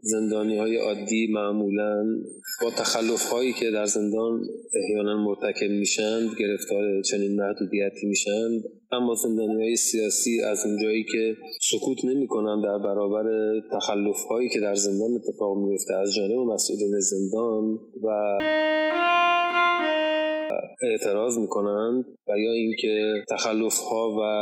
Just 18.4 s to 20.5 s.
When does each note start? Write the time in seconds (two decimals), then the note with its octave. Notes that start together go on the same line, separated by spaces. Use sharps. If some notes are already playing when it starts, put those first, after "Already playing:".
Already playing: D#4
18.92 F4
19.52 F4
19.81 D#4